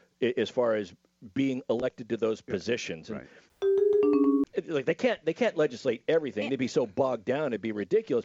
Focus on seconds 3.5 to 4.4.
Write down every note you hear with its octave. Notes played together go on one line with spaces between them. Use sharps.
G4
G#4
G#4
D4
C#4
C#4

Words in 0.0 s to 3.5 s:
as far as being elected to those positions, and it-